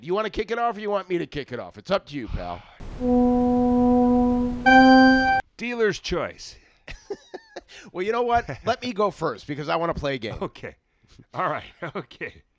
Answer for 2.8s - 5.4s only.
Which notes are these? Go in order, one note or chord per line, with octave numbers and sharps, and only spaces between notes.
B3
C4 G5